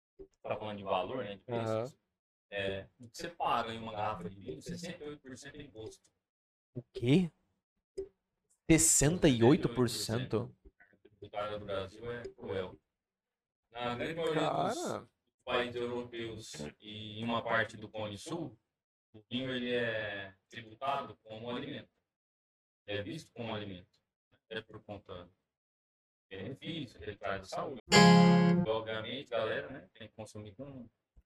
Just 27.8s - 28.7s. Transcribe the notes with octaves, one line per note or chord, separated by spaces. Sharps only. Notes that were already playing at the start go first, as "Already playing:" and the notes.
C#3 F3 G#3 G#4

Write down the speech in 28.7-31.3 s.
Obviamente, galera, né, tem que consumir com